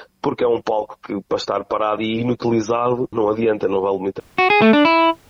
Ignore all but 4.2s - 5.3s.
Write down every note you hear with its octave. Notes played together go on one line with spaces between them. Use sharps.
F#4
G#4
A3
D4
E4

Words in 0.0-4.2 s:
porque é um palco que para estar parado e inutilizado não adianta, não vale muito